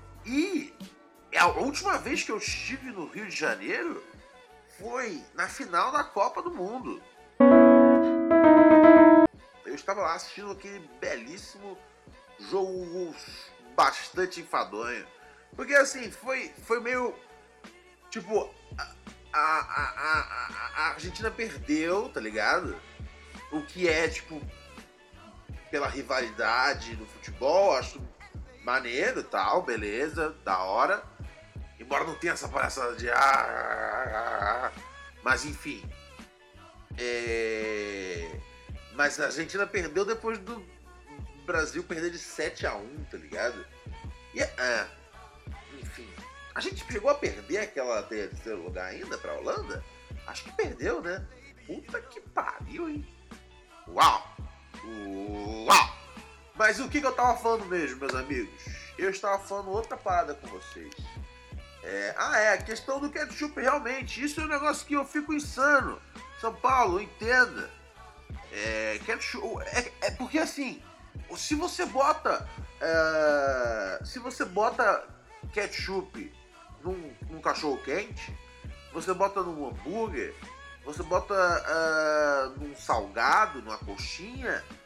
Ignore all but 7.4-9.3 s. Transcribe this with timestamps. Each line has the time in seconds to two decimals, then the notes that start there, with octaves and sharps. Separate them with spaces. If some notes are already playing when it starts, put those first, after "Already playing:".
Already playing: B3 C#4
7.51 E4
8.31 E4
8.44 D#4
8.57 E4
8.71 D#4
8.83 E4
8.97 D#4